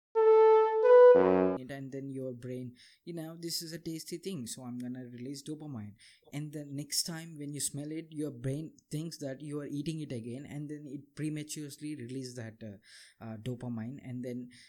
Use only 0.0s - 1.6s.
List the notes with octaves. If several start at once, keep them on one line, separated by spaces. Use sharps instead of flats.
A4
B4
F#2